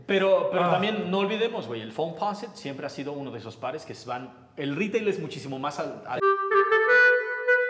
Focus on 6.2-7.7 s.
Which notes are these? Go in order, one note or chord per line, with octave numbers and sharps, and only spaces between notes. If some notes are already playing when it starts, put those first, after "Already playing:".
G4
A4
G4
A4
B4
B4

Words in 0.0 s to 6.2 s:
Pero, pero Ah. también no olvidemos, güey, el Foam Posset siempre ha sido uno de esos pares que se van. El retail es muchísimo más al- alto.